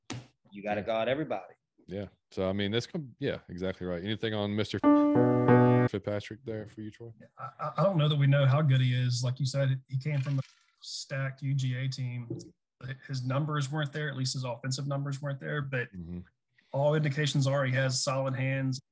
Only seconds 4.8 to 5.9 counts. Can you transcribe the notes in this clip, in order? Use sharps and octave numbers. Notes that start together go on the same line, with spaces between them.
D4
B2
B2